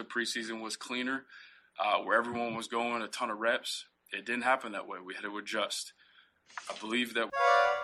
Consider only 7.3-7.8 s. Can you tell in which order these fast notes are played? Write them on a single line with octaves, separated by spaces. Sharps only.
C#5 F5 B4 F#5 D5